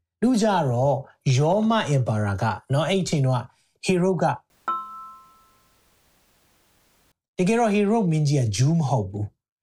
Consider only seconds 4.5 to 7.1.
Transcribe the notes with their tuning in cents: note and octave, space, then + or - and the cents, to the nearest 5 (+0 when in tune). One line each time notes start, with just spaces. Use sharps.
C6 +0 E6 +0